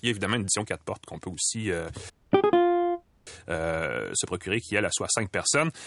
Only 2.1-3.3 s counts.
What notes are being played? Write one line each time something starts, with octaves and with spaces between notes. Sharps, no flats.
G4
G#4
F4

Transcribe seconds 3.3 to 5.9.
euh, se procurer, qui elle assoit cinq personnes.